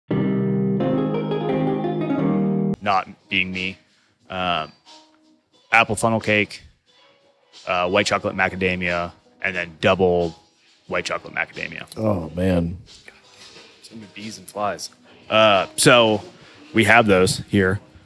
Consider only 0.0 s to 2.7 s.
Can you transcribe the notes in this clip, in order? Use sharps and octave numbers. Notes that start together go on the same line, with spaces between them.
C3 D#3 G3
D#3 G#3 C4 F4
G#4
A#4
G#4
F4
D#3 G#3 C4 G4
G4
F4
D#4
C#4
D#3 G3 A#3 C4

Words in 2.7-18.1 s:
not being me. Um, apple funnel cake, uh, white chocolate macadamia, and then double white chocolate macadamia. Oh man. So many bees and flies. Uh, so we have those here.